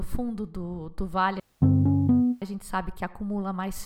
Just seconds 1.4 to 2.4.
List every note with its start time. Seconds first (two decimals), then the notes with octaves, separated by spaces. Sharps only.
1.62 G2 D3 C4
1.85 C#4
2.09 B3